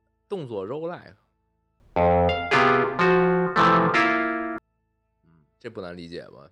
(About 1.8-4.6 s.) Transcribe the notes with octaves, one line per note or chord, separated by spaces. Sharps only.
F2
F5
C3 B3 F4 G4 G#4
F3 F#4
C3 E3 F3 A3
A#3 E4 F4